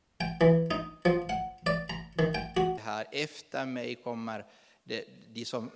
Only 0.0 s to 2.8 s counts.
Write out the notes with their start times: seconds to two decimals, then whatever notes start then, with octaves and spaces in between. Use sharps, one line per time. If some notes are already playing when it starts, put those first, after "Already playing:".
0.21 G5
0.41 E3
0.71 D#4
1.05 F3
1.29 F#5
1.66 D5
1.90 A#5
2.19 D#3
2.35 G5
2.57 F#4